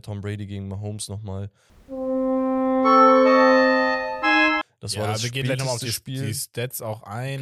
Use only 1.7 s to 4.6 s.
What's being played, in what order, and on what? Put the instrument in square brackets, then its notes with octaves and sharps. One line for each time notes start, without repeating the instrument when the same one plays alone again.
[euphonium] C4
[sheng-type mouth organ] A4 C#6
D#5 A5
[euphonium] D#4 [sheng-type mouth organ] G#5 C6 E6